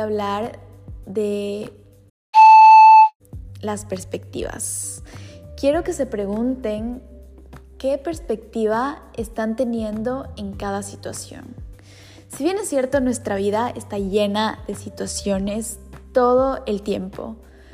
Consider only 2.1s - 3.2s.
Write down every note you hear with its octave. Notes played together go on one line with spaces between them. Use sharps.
A5